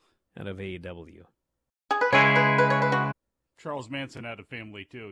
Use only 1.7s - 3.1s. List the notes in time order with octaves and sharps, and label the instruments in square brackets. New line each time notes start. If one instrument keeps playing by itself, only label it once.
[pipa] G#4
B4
[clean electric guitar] C#3 G#3 E4 G#4 [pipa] C#5
[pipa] B4
B4
C#5
B4
F#4